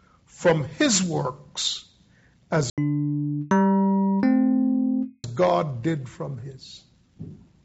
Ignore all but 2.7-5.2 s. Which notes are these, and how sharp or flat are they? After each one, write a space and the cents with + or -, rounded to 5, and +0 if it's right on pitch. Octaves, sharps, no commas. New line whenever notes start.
D3 -10 D4 +0
G3 +0 A#5 +40
A3 +0 C4 +0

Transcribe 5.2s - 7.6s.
God did from his.